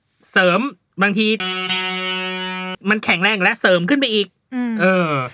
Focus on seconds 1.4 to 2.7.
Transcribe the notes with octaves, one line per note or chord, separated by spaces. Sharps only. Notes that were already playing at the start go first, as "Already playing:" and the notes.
Already playing: F#3
F#3